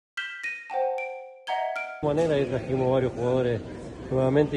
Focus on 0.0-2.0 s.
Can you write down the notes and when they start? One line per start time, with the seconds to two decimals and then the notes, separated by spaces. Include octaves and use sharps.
0.17 F6 G6 B6 E7 G7
0.44 A#6 D#7
0.70 C5 F#5 G5 A5
0.98 D7
1.47 D#5 E5 F#5 A#5 G#6 G7
1.76 F6 D7